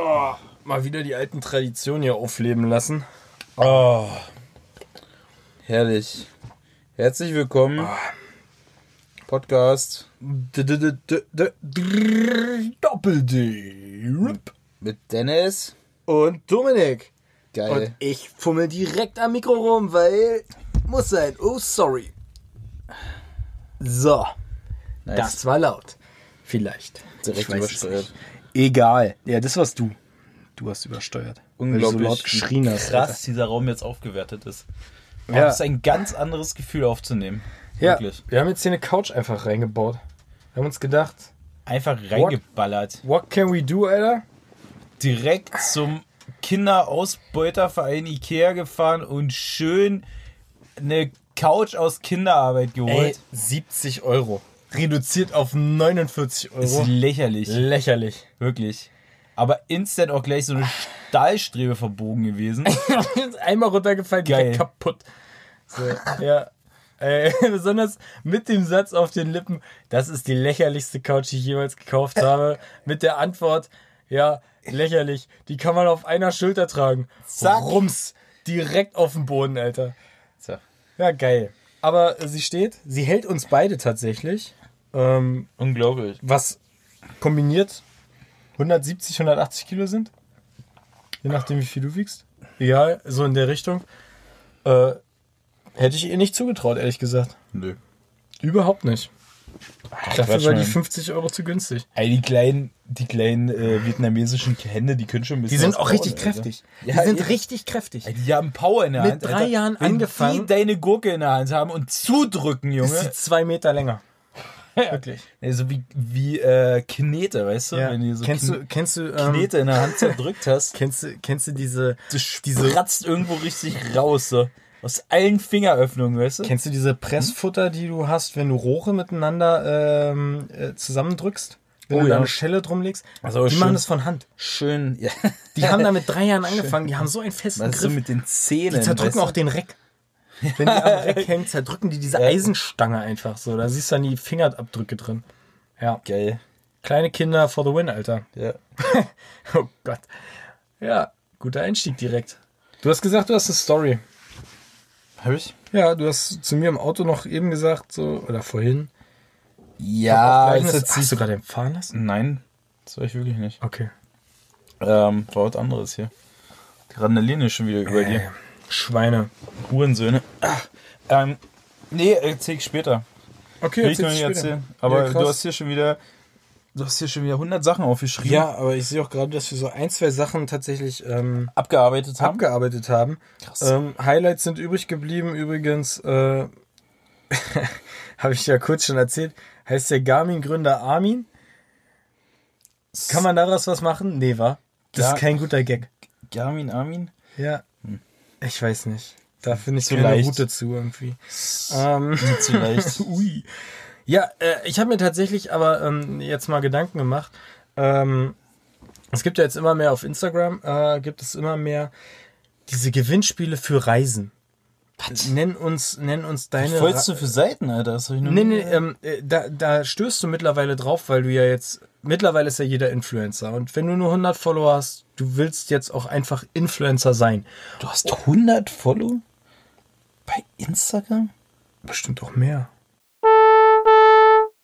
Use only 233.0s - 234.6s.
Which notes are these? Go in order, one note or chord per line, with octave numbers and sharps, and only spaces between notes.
A4
A4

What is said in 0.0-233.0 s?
Oh, mal wieder die alten Traditionen hier aufleben lassen. Oh. Herrlich. Herzlich willkommen. Podcast Doppel-D. mit Dennis. Und Dominik. Geil. Und ich fummel direkt am Mikro rum, weil muss sein. Oh, sorry. So, nice. das war laut. Vielleicht. Direkt übersteuert. Egal. Ja, das warst du. Du hast übersteuert. Unglaublich Weil du so laut geschrien wie hast. krass dieser Raum jetzt aufgewertet ist. Ja. Ja. Das ist ein ganz anderes Gefühl aufzunehmen. Ja, Wirklich. wir haben jetzt hier eine Couch einfach reingebaut. Wir haben uns gedacht, Einfach reingeballert. what can we do, Alter? Direkt zum Kinderausbeuterverein Ikea gefahren und schön eine Couch aus Kinderarbeit Ey, geholt. 70 Euro. Reduziert auf 49 ist Euro. lächerlich. Lächerlich. Wirklich. Aber instant auch gleich so eine Stahlstrebe verbogen gewesen. Einmal runtergefallen, Geil. direkt kaputt. So, ja. Äh, besonders mit dem Satz auf den Lippen, das ist die lächerlichste Couch, die ich jemals gekauft habe. Mit der Antwort, ja, lächerlich. Die kann man auf einer Schulter tragen. Zack. Rums. Direkt auf den Boden, Alter. So. Ja, geil. Aber sie steht, sie hält uns beide tatsächlich. Ähm, Unglaublich. was kombiniert 170, 180 Kilo sind. Je nachdem, wie viel du wiegst. Egal, so in der Richtung. Äh, hätte ich ihr nicht zugetraut, ehrlich gesagt. Nö. Überhaupt nicht. Dafür Quatsch, war die Mann. 50 Euro zu günstig. Ey, die kleinen, die kleinen äh, vietnamesischen Hände, die können schon ein bisschen. Die sind auch richtig Alter. kräftig. Ja, die sind eben. richtig kräftig. Ey, die haben Power in der Mit Hand. drei Alter. Jahren Wenn angefangen- die deine Gurke in der Hand haben und zudrücken, Ist Junge. sie zwei Meter länger. Wirklich. Ey, so wie, wie äh, Knete, weißt du? Ja. Wenn du so kennst, Kn du, kennst du, ähm, Knete in der Hand zerdrückt hast, kennst du, kennst du diese, du spratzt irgendwo richtig raus, so. Aus allen Fingeröffnungen, weißt du? Kennst du diese Pressfutter, die du hast, wenn du Rohre miteinander ähm, äh, zusammendrückst? Wenn Oh du da ja. eine Schelle drum legst? Also die schön- machen das von Hand. Schön, ja. Die haben da mit drei Jahren angefangen, die haben so einen festen du, Griff. mit den Zähnen. die zerdrücken weißt auch den Reck. Wenn die am Reck hängen, zerdrücken die diese Ja. Eisenstange einfach so. Da siehst du dann die Fingerabdrücke drin. Ja. Geil. Kleine Kinder for the win, Alter. Ja. Oh Gott. Ja, guter Einstieg direkt. Du hast gesagt, du hast eine Story. Hab ich? Ja, du hast zu mir im Auto noch eben gesagt, so, oder vorhin. Ja, ist jetzt hast du gerade empfahren lassen? Nein, das war ich wirklich nicht. Okay. Ähm, war was anderes hier. Die Randaline ist schon wieder über Äh, dir. Schweine. Hurensöhne. Ach, ähm, nee, erzähl ich später. Okay, Will ich noch nicht später. erzählen. Aber Ja, du hast hier schon wieder, du hast hier schon wieder 100 Sachen aufgeschrieben. Ja, aber ich sehe auch gerade, dass wir so ein, zwei Sachen tatsächlich ähm, Abgearbeitet haben. abgearbeitet haben. Krass. Ähm, Highlights sind übrig geblieben. Übrigens, äh, habe ich ja kurz schon erzählt, heißt der Garmin-Gründer Armin. Kann man daraus was machen? Nee, war. Das Ja. ist kein guter Gag. Garmin Armin? Ja. Ich weiß nicht. Da finde ich Zu keine leicht. Route zu irgendwie. Ähm, zu leicht. Ui. Ja, äh, ich habe mir tatsächlich aber ähm, jetzt mal Gedanken gemacht. Ähm, es gibt ja jetzt immer mehr auf Instagram, äh, gibt es immer mehr diese Gewinnspiele für Reisen. Nenn uns, nenn uns deine. Was wolltest du für Seiten, Alter? Das hab ich noch Nee, nee, ähm, äh, da, da stößt du mittlerweile drauf, weil du ja jetzt, mittlerweile ist ja jeder Influencer. Und wenn du nur 100 Follower hast, du willst jetzt auch einfach Influencer sein. Du hast 100 Follow? Bei Instagram? Bestimmt auch mehr.